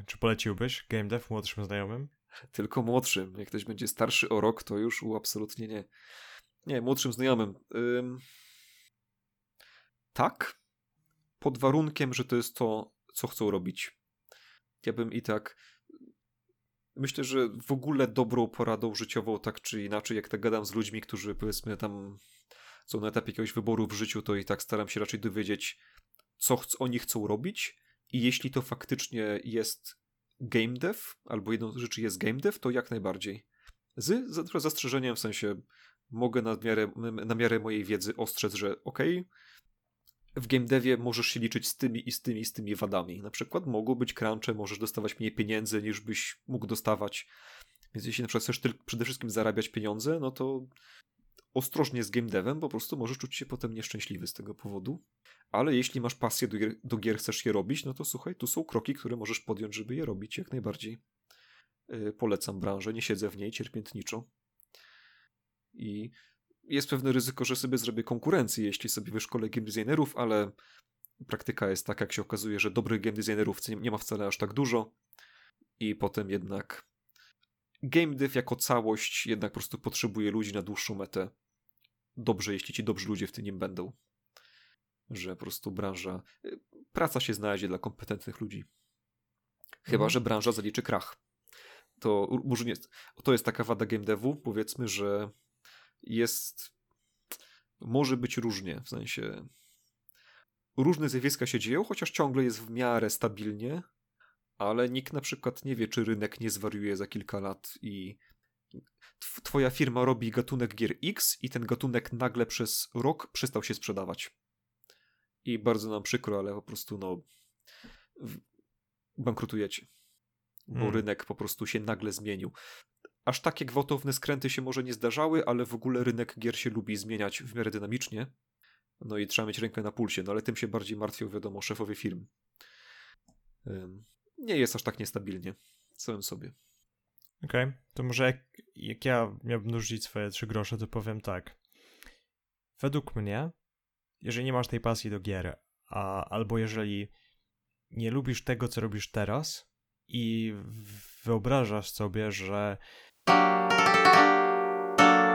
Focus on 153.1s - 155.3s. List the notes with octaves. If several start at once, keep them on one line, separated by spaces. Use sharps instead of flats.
F#3 A#3 D4 G4
A#4
A4
G4
A4
F#4
F#3 A#3 D4 G4
F#3 A#3 D4 A4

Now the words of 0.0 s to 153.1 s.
Czy poleciłbyś game dev młodszym znajomym? Tylko młodszym. Jak ktoś będzie starszy o rok, to już u absolutnie nie. Nie, młodszym znajomym. Ym... Tak, pod warunkiem, że to jest to, co chcą robić. Ja bym i tak. Myślę, że w ogóle dobrą poradą życiową, tak czy inaczej, jak tak gadam z ludźmi, którzy powiedzmy tam są na etapie jakiegoś wyboru w życiu, to i tak staram się raczej dowiedzieć, co ch oni chcą robić. I jeśli to faktycznie jest game dev, albo jedną z rzeczy jest game dev, to jak najbardziej. Z zastrzeżeniem, w sensie mogę na miarę, na miarę mojej wiedzy ostrzec, że ok, w game devie możesz się liczyć z tymi i z tymi i z tymi wadami. Na przykład mogą być crunche, możesz dostawać mniej pieniędzy niż byś mógł dostawać. Więc jeśli na przykład chcesz przede wszystkim zarabiać pieniądze, no to ostrożnie z game devem, po prostu możesz czuć się potem nieszczęśliwy z tego powodu. Ale jeśli masz pasję do gier, do gier chcesz je robić, no to słuchaj, tu są kroki, które możesz podjąć, żeby je robić jak najbardziej. Yy, polecam branżę, nie siedzę w niej cierpiętniczo. I jest pewne ryzyko, że sobie zrobię konkurencję, jeśli sobie wyszkolę game designerów, ale praktyka jest taka, jak się okazuje, że dobrych game designerów nie ma wcale aż tak dużo i potem jednak game dev jako całość jednak po prostu potrzebuje ludzi na dłuższą metę. Dobrze, jeśli ci dobrzy ludzie w tym nim będą. Że po prostu branża, y, praca się znajdzie dla kompetentnych ludzi. Chyba, mhm. że branża zaliczy krach. To może nie, to jest taka wada game devu, powiedzmy, że jest. Może być różnie, w sensie. Różne zjawiska się dzieją, chociaż ciągle jest w miarę stabilnie, ale nikt na przykład nie wie, czy rynek nie zwariuje za kilka lat i twoja firma robi gatunek gier X i ten gatunek nagle przez rok przestał się sprzedawać. I bardzo nam przykro, ale po prostu no bankrutujecie. Bo hmm. rynek po prostu się nagle zmienił aż takie gwałtowne skręty się może nie zdarzały, ale w ogóle rynek gier się lubi zmieniać w miarę dynamicznie. No i trzeba mieć rękę na pulsie, no ale tym się bardziej martwią, wiadomo, szefowie firm. Nie jest aż tak niestabilnie. Całym sobie. Okej, okay. to może jak, jak ja miałbym dorzucić swoje trzy grosze, to powiem tak. Według mnie, jeżeli nie masz tej pasji do gier, a, albo jeżeli nie lubisz tego, co robisz teraz i wyobrażasz sobie, że